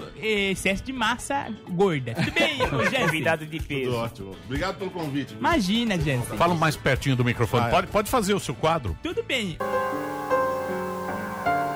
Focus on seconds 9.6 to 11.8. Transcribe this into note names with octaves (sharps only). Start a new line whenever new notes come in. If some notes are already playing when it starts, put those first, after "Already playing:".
Already playing: G#1 F#3 G4 G#4 C5 C#5
C5
D3
F#2 C5
F#3
G#1
D3 F5